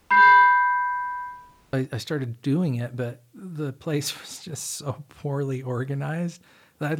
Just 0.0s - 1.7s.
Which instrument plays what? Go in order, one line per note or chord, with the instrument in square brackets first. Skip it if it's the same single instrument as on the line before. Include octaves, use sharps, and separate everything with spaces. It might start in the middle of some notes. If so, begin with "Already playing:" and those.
[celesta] B5 G6 C7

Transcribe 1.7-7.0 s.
I, I started doing it, but the place was just so poorly organized that I'd